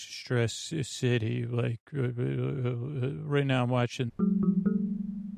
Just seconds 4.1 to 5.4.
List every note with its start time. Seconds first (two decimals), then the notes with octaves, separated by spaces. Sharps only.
4.19 F#3 G#3
4.43 F3 G3
4.66 G3 A3